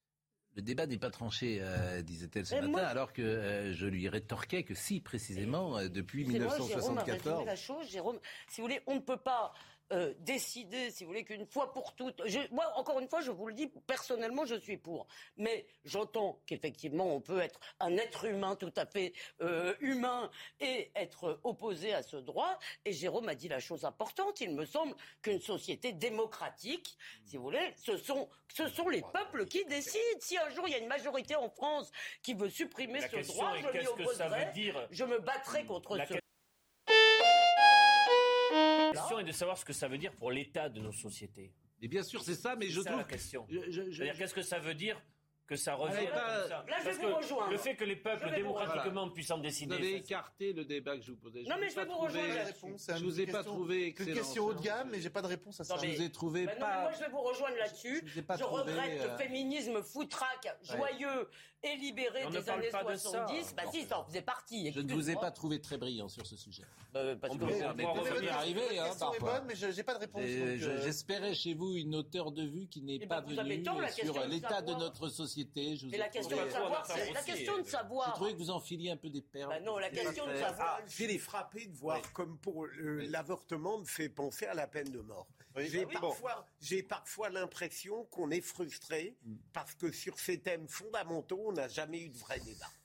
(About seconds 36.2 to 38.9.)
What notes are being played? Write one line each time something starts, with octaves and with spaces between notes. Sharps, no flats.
A4
F5
G#5
B4
D#4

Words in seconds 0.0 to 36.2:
Le débat n'est pas tranché, euh, disait-elle ce Mais matin, moi- alors que euh, je lui rétorquais que si, précisément, euh, depuis C'est moi, Jérôme a 1974. la chose. Jérôme, si vous voulez, on ne peut pas euh, décider, si vous voulez, qu'une fois pour toutes. Je, moi, encore une fois, je vous le dis, personnellement, je suis pour. Mais j'entends qu'effectivement, on peut être un être humain tout à fait euh, humain et être opposé à ce droit. Et Jérôme a dit la chose importante. Il me semble qu'une société démocratique, si vous voulez, ce sont, ce sont les peuples qui décident. Si un jour il y a une majorité en France qui veut supprimer La ce droit, je m'y qu'est-ce que ça opposerai. veut dire Je me battrai contre La cela.